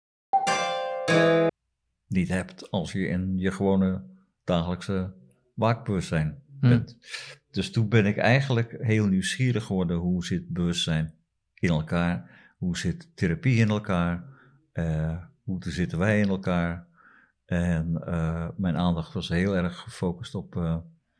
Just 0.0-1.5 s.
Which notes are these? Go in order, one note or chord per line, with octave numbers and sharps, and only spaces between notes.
G5
C5 D5 F5
E3 G#3